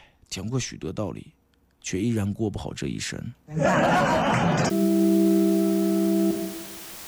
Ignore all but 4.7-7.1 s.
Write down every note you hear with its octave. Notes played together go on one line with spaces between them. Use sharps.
G3 E4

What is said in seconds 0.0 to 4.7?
听过许多道理，却依然过不好这一生。”